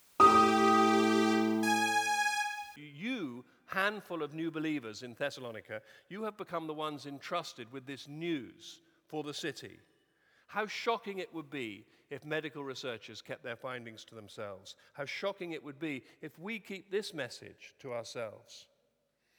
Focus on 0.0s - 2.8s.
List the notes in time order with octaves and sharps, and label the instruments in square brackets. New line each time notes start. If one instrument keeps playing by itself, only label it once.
[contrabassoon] A2 [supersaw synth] G4 [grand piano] D#6
[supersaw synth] G#5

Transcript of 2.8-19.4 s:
you, handful of new believers in Thessalonica, you have become the ones entrusted with this news for the city. How shocking it would be if medical researchers kept their findings to themselves. How shocking it would be if we keep this message to ourselves.